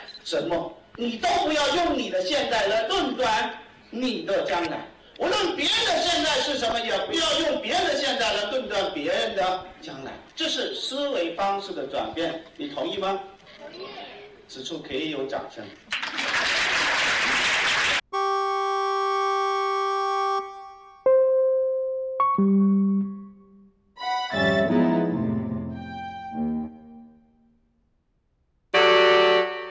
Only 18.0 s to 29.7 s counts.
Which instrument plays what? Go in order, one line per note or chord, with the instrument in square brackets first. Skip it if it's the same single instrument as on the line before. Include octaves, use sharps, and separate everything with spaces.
[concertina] G4 C#6
[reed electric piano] C5
C#6
G3
[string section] F#5 B5
G#1 F2 G3 C#4 E5 A6
F3 F#3 G#3 B3 D#4 E4
F2 A2 C3
G5
D#2
[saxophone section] F#3 F#4 G4 A4 D5